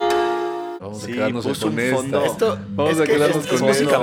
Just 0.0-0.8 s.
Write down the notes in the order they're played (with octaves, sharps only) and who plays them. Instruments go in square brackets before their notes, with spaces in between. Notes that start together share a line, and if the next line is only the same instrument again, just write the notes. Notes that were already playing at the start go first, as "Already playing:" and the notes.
Already playing: [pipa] A#3 [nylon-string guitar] F4 G#4
[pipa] D3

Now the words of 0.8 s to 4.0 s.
Vamos Sí, a quedarnos con un esta. fondo. Esto Vamos es, a que quedarnos es, con es música esto.